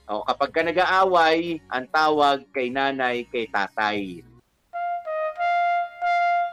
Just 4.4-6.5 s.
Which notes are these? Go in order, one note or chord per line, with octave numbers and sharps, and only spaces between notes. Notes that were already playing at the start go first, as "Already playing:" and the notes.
F5
D#5
F5
F5